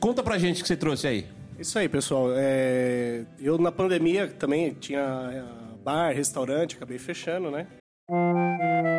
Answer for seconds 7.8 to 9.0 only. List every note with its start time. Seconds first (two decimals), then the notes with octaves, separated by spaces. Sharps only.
8.10 F3 F5
8.34 G5
8.59 E3 F5
8.83 E5